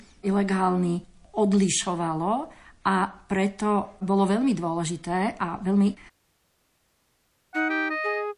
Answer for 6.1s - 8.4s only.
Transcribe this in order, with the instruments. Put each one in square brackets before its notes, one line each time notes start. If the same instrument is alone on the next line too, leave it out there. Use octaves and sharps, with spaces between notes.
[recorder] D#4 [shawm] F#5
[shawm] G4
D#5
[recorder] G#4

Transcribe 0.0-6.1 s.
ilegálny odlišovalo a preto bolo veľmi dôležité a veľmi